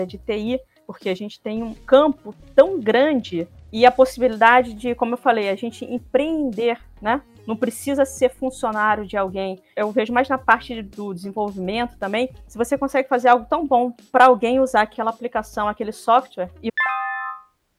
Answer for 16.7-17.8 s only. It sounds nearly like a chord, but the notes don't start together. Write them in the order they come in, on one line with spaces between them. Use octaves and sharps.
A6 C6 E6 G5 D#6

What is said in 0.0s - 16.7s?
de TI, porque a gente tem um campo tão grande e a possibilidade de, como eu falei, a gente empreender, né? Não precisa ser funcionário de alguém. Eu vejo mais na parte do desenvolvimento também. Se você consegue fazer algo tão bom para alguém usar aquela aplicação, aquele software, e